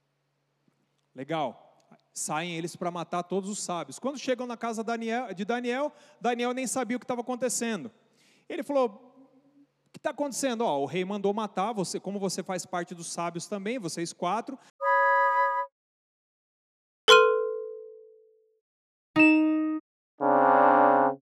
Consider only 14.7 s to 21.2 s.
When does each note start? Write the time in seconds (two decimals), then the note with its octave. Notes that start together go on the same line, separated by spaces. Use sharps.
14.81 C#5 B5 D#6
17.08 A4 B4 C6 F6 D#7
19.16 D#4 E7
20.21 C#3 C4 D4